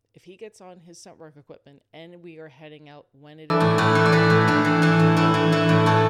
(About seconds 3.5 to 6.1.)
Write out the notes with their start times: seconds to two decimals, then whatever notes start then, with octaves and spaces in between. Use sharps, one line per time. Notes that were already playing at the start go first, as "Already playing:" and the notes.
Already playing: E3 D4 E4 A4 B4 D5
3.60 A2
3.78 A2 B4
3.95 E3
4.06 D5
4.12 E3 B4
4.30 A2
4.48 A2 D4
4.65 E3
4.82 E3 D4
5.00 A2
5.17 A2 E4
5.34 E3
5.52 E3 E4
5.69 A2
5.86 A2 A4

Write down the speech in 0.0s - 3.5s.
If he gets on his scent work equipment and we are heading out when it